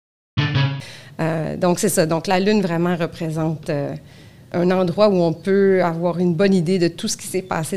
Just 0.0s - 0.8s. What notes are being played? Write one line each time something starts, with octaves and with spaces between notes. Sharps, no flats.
D3
C#3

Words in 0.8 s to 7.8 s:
Euh, donc, c'est ça. Donc, la Lune vraiment représente euh, un endroit où on peut avoir une bonne idée de tout ce qui s'est passé